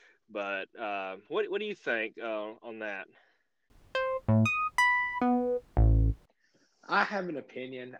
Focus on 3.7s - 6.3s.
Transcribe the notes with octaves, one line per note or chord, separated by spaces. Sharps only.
C5
A2
D#6
B5
B3
A1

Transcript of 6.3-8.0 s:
I have an opinion.